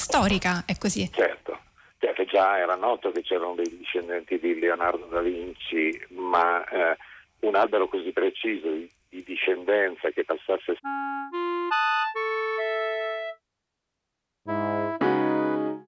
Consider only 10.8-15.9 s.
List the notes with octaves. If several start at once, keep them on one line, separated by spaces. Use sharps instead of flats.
C#4
F4
A5 D#6 F#6
A4 C#6
E5
G#2 E4
C#3 G#3 D#4 F#4 B4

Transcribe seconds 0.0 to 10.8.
storica, è così? Certo. certo, già era noto che c'erano dei discendenti di Leonardo da Vinci, ma eh, un albero così preciso di, di, discendenza che passasse